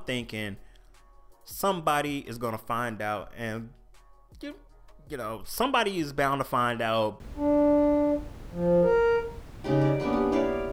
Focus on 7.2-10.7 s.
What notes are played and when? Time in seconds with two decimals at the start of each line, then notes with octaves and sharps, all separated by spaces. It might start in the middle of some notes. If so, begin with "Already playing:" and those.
7.35 D4
8.50 F3
8.82 A#4
9.64 C#3 D#4 G4
9.81 D5
10.00 A#3 B3 C#4 D4
10.13 G4
10.32 E4 C#5 D5 F5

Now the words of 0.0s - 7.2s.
thinking somebody is gonna find out, and you, know, somebody is bound to find out.